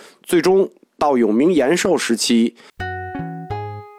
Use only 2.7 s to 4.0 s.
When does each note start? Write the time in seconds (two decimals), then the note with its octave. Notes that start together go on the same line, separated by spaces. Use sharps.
2.79 F#2 F#4
3.15 E3 C#4
3.50 G#2 G#4